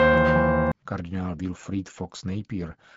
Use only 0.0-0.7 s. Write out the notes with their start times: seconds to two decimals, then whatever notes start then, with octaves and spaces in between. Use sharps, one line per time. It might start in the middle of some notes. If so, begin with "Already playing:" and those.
Already playing: D#2 C5
0.13 E3
0.35 E3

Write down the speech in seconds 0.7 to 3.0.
Kardinál Wilfried Fox Napier,